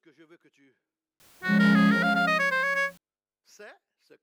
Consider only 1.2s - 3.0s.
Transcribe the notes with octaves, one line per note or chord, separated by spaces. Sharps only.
F3 G#3 C#4 F#4
A#4
G#4
A#4
F5
F5
D#5
C#5
C5
C#5
C#5